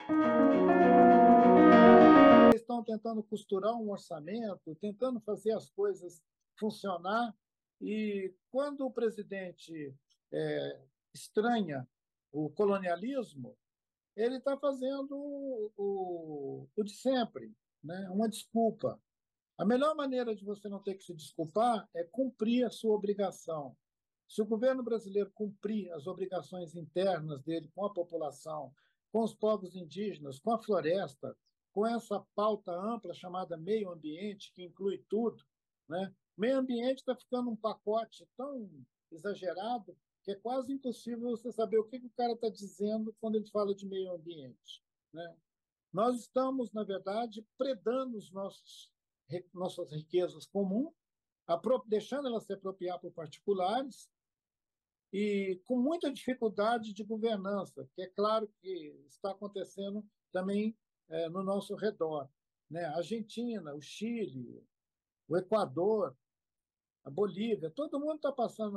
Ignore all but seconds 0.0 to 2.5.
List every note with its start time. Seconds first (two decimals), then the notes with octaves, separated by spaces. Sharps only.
0.09 D#4
0.24 A#3
0.39 C#4
0.53 F#3
0.68 F4
0.83 B3
0.98 F4
1.12 A#3
1.27 B3
1.43 F#3
1.57 D#4
1.72 A#3
1.86 F#4
2.01 D#4
2.15 C#4
2.31 A#3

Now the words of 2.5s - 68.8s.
estão tentando costurar um orçamento, tentando fazer as coisas funcionar. E quando o presidente é, estranha o colonialismo, ele está fazendo o, o, o de sempre, né? uma desculpa. A melhor maneira de você não ter que se desculpar é cumprir a sua obrigação. Se o governo brasileiro cumprir as obrigações internas dele com a população, com os povos indígenas, com a floresta, com essa pauta ampla chamada meio ambiente, que inclui tudo, né? Meio ambiente está ficando um pacote tão exagerado que é quase impossível você saber o que, que o cara está dizendo quando ele fala de meio ambiente. Né? Nós estamos, na verdade, predando os nossos, nossas riquezas comuns, deixando elas se apropriar por particulares, e com muita dificuldade de governança, que é claro que está acontecendo também é, no nosso redor. Né? A Argentina, o Chile, o Equador, a Bolívia, todo mundo está passando